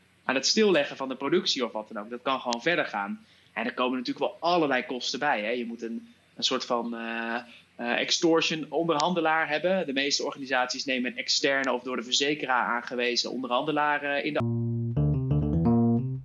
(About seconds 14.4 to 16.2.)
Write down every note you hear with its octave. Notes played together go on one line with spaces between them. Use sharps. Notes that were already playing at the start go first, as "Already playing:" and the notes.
Already playing: A#2
D2 D3
C3
D2 D3
D2 D3
E2 E3
A#2 A#3
C3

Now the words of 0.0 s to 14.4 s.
aan het stilleggen van de productie of wat dan ook. Dat kan gewoon verder gaan. En er komen natuurlijk wel allerlei kosten bij. Hè. Je moet een, een soort van eh, eh, extortion onderhandelaar hebben. De meeste organisaties nemen een externe of door de verzekeraar aangewezen onderhandelaar eh, in de